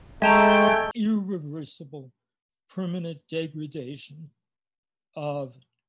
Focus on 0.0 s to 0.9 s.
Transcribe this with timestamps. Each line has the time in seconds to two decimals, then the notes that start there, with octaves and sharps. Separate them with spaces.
0.22 G#3 A3 E5 G5 A5 A#5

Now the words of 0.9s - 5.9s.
irreversible, permanent degradation of